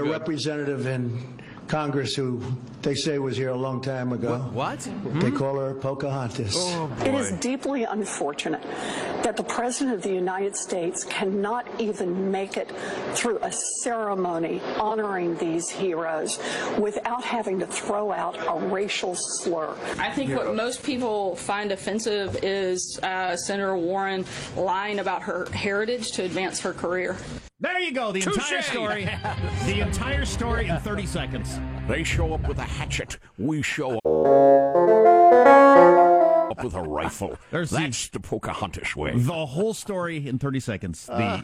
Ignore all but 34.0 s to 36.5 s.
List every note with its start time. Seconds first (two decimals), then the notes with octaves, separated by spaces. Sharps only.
34.05 D#2
34.24 C#3
34.74 F3
34.87 A3
35.05 F4
35.31 B3
35.45 C#4
35.75 F3
35.97 F4
36.20 E4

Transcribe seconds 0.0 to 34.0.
good. representative in Congress who they say was here a long time ago. What? They call her Pocahontas. It is deeply unfortunate that the President of the United States cannot even make it through a ceremony honoring these heroes without having to throw out a racial slur. I think what most people find offensive is uh, Senator Warren lying about her heritage to advance her career. There you go. The entire story. the entire story in 30 seconds. They show up with a hatchet. We show